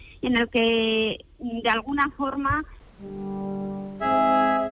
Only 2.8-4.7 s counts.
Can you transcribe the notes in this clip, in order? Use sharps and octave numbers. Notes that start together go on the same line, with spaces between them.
A#2 D3 G3
F2 G#2 C4 G#4 E5